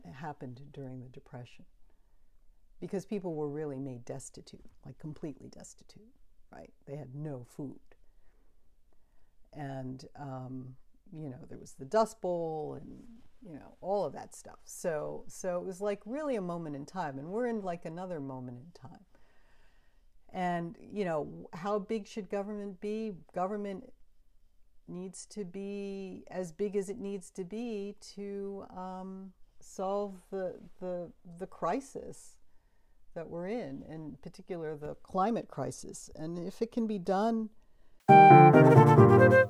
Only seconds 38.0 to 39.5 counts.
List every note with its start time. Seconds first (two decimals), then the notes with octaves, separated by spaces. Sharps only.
38.09 D#3 G3 G5
38.30 D3 F3
38.53 C3 D#3 A#4
38.65 A4
38.70 A#4
38.75 A#2 D3 A4
38.87 A4
38.97 G2 A#2 G4
39.09 G4
39.19 C5
39.31 C5